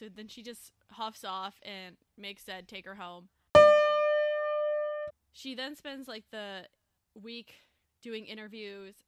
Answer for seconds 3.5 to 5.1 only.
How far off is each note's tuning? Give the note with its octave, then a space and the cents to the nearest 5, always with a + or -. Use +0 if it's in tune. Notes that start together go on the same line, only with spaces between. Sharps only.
D5 +30